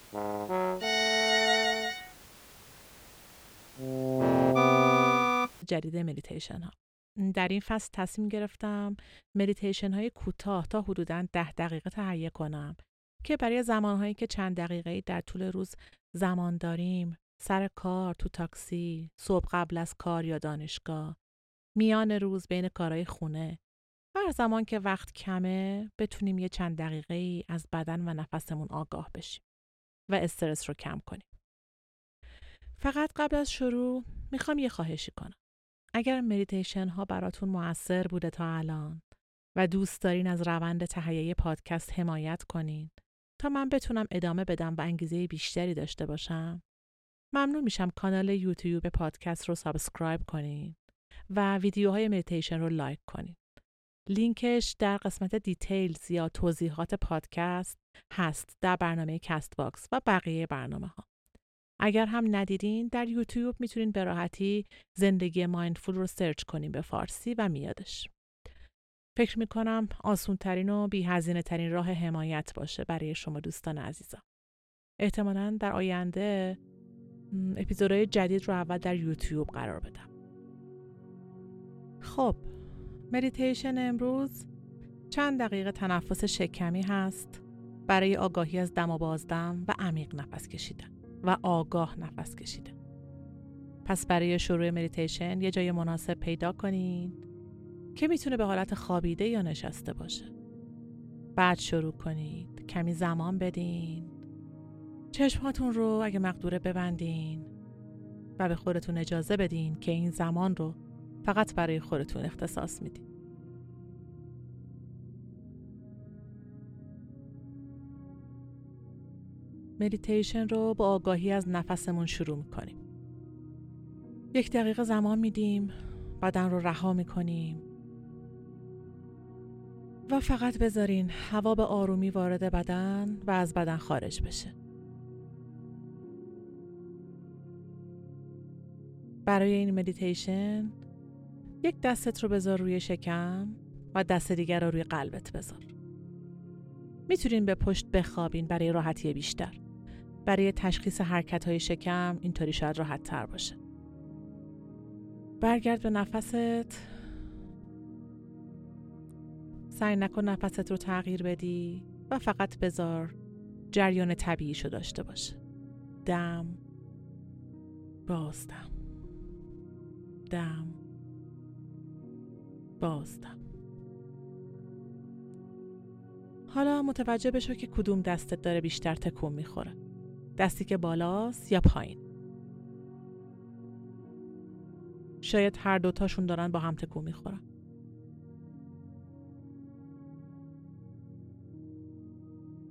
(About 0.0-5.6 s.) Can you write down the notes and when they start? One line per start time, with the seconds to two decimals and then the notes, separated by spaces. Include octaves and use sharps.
0.13 G#2
0.49 F#3
0.83 A3 F#5 A#6
3.78 C3
4.19 F2 A#2
4.56 B3 D6